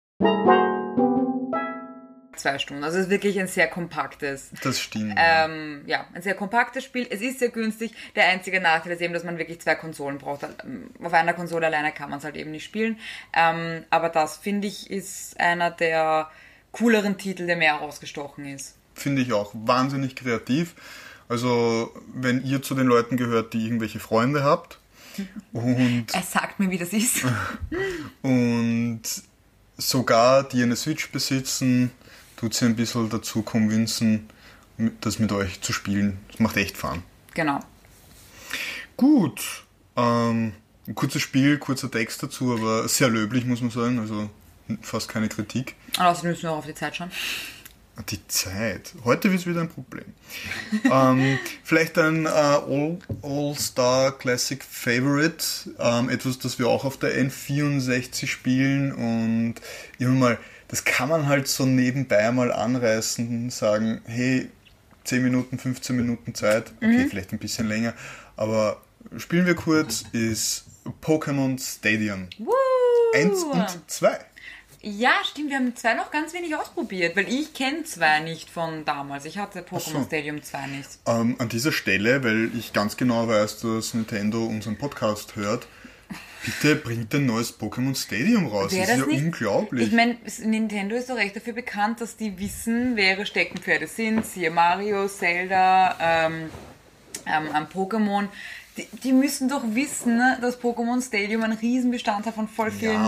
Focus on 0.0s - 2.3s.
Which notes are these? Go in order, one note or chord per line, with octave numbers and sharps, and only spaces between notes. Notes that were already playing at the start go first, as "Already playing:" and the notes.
G3 A3 E4 G#4 A#5
A#3 F#4 G#4 C5 F#5 A#5
B3 C4 G4
B3 C4
E5 G#5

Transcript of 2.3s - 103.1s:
zwei Stunden. Also es ist wirklich ein sehr kompaktes, Das stimmt. ähm, ja, ein sehr kompaktes Spiel. Es ist sehr günstig. Der einzige Nachteil ist eben, dass man wirklich zwei Konsolen braucht. Auf einer Konsole alleine kann man es halt eben nicht spielen. Ähm, aber das, finde ich, ist einer der cooleren Titel, der mehr herausgestochen ist. Finde ich auch wahnsinnig kreativ. Also, wenn ihr zu den Leuten gehört, die irgendwelche Freunde habt und, Er sagt mir, wie das ist. und sogar die eine Switch besitzen, tut sie ein bisschen dazu convincen, mit- das mit euch zu spielen. Das macht echt Fun. genau. Gut. Ähm, ein kurzes Spiel, kurzer Text dazu, aber sehr löblich, muss man sagen. Also fast keine Kritik. Und außerdem müssen wir auch auf die Zeit schauen. Die Zeit. Heute wird es wieder ein Problem. ähm, vielleicht ein äh, All- All-Star Classic Favorite. Ähm, etwas, das wir auch auf der N64 spielen und immer mal, das kann man halt so nebenbei mal anreißen, sagen, hey, 10 Minuten, 15 Minuten Zeit, okay, vielleicht ein bisschen länger, aber spielen wir kurz, ist Pokémon Stadium. Woo! 1 und 2. Ja, stimmt, wir haben zwei noch ganz wenig ausprobiert, weil ich kenne zwei nicht von damals. Ich hatte Pokémon so. Stadium 2 nicht. Ähm, an dieser Stelle, weil ich ganz genau weiß, dass Nintendo unseren Podcast hört, bitte bringt ein neues Pokémon Stadium raus. Wäre das ist das ja nicht- unglaublich. Ich meine, Nintendo ist doch recht dafür bekannt, dass die wissen, wer ihre Steckenpferde sind. Siehe Mario, Zelda, ähm, ähm, Pokémon. Die, die müssen doch wissen, ne, dass Pokémon Stadium ein Riesenbestandteil von voll vielen Ja,